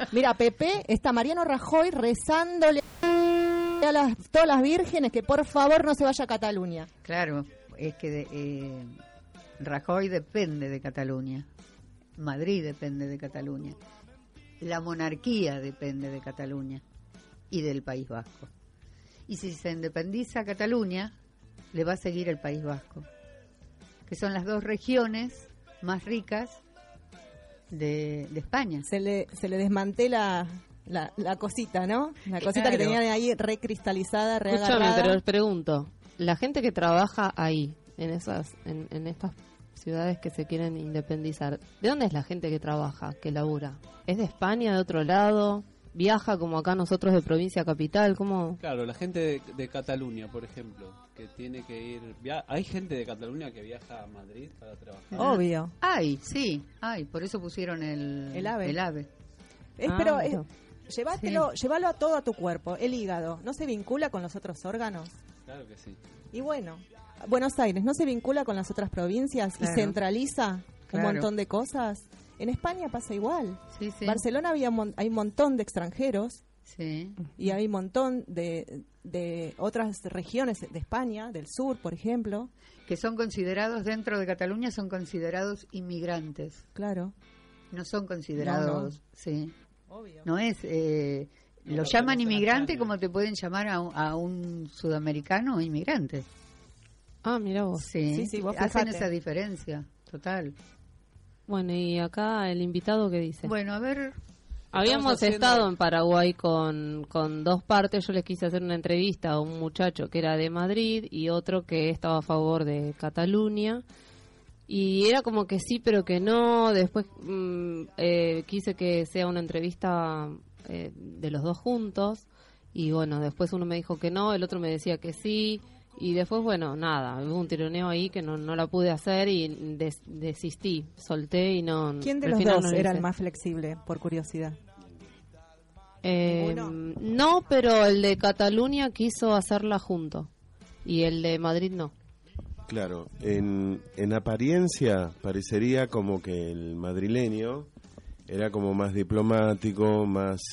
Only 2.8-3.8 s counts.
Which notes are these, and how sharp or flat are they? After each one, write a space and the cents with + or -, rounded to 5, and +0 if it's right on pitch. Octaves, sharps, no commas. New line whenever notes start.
F4 -35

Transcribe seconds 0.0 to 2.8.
Mira, Pepe, está Mariano Rajoy rezándole